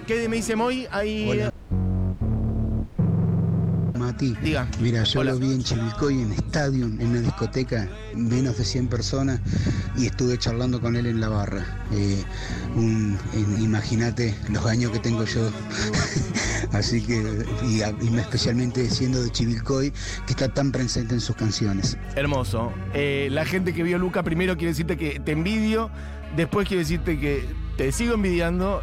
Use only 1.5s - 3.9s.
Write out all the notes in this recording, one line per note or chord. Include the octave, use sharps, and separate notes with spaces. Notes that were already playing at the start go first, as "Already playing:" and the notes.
F#1 F#2
D#1 A2
G2 B2 E3 F#3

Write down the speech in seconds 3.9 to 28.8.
Mati. Diga. Mira, yo Hola. lo vi en Chivilcoy, en Stadium, en una discoteca, menos de 100 personas, y estuve charlando con él en la barra. Eh, Imagínate los años que tengo yo. Así que, y, y especialmente siendo de Chivilcoy, que está tan presente en sus canciones. Hermoso. Eh, la gente que vio Luca primero quiere decirte que te envidio, después quiere decirte que te sigo envidiando